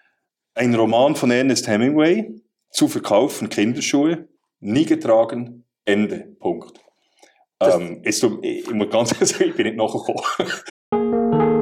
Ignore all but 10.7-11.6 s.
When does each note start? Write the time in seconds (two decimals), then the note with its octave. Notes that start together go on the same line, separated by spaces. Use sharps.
10.92 A#3 G#4
11.13 A#3
11.32 D#3 A4
11.40 G#4